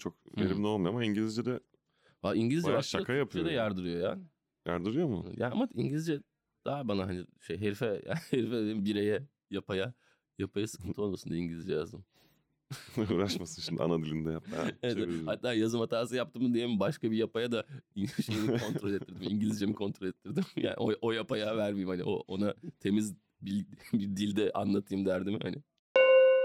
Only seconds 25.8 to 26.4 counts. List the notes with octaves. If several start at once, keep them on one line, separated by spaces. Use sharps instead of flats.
C5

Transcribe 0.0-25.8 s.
Çok verimli olmuyor ama İngilizce'de Ha, İngilizce Bayağı şaka Türkçe yapıyor de yani. yardırıyor ya. yardırıyor mu? Ya ama İngilizce daha bana hani şey herife yani herife dedim bireye yapaya yapaya sıkıntı olmasın diye İngilizce yazdım. Uğraşmasın şimdi ana dilinde yap. Ha, Evet, çeviririm. hatta yazım hatası yaptım mı diye mi başka bir yapaya da şeyini kontrol ettirdim. İngilizcemi kontrol ettirdim. Yani o, o yapaya vermeyeyim hani o, ona temiz bir, bir dilde anlatayım derdim hani.